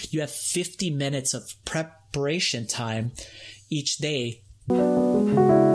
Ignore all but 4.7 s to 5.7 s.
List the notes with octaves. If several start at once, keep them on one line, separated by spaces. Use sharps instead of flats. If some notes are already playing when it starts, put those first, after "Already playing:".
Already playing: F#3 B3
D4
B3
G#3
C#3
F#4
D4 E4